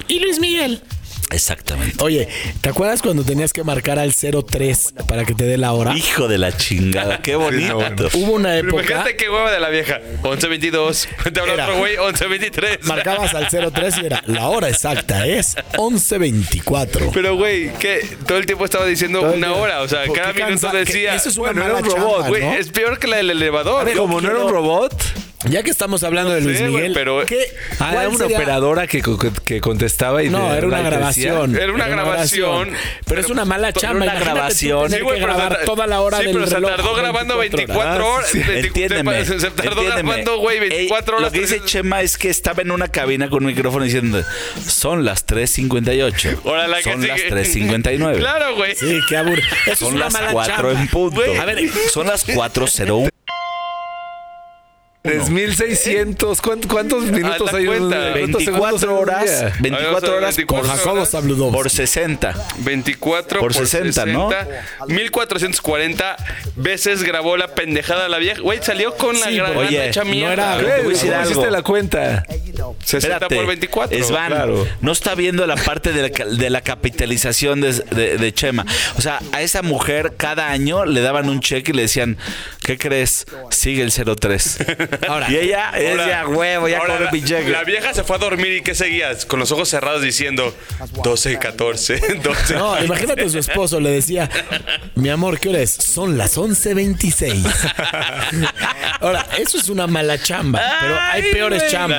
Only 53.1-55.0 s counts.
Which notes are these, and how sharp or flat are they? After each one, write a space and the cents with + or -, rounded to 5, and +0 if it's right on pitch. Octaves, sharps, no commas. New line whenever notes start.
F5 -10 C6 +0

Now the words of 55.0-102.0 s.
3600. ¿Cuántos, cuántos minutos la hay? un- cuenta. ¿cuántos segundos en 24 un horas. día? 24 horas por, 24 Jacobo horas. Zabludovsky. por 60. 24 Por 60, ¿no? 1440 veces grabó la pendejada de la vieja. Güey, salió con la Sí, hecha no mierda. era- te voy a ¿Cómo hiciste la cuenta? 60 Espérate, por 24. Esvan, claro. no está viendo la parte de la, de la capitalización de, de- de Chema. O sea, a esa mujer cada año le daban un cheque y le decían, ¿qué crees? Sigue el 03. Ahora, y ella, ella huevo, ya ahora la, mi cheque. la vieja se fue a dormir y ¿qué seguías? Con los ojos cerrados diciendo 12, 14, 12. No, imagínate su esposo le decía, mi amor, ¿qué hora es? Son las 11.26. Ahora, eso es una mala chamba, pero hay Ay, peores chambas.